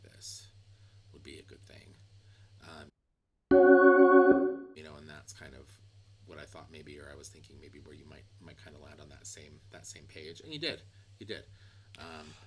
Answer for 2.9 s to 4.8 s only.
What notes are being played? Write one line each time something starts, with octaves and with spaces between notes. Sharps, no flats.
C#4 F#4